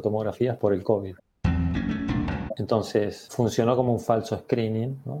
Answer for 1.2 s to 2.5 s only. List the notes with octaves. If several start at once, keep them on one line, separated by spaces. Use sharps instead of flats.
E2 F#3 C4
F#1 A#3 C#4
A3 C#4
E1 C2 A#2 D4
C#2 F#3